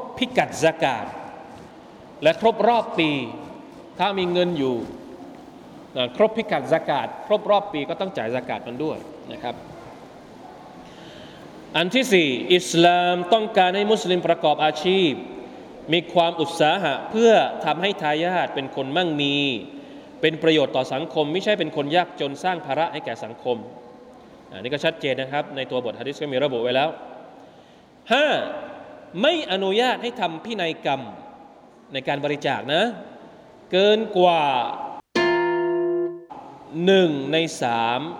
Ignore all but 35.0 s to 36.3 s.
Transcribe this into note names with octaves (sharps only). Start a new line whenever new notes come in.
E3 F4 A#5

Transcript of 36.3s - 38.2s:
หนึ่งในสาม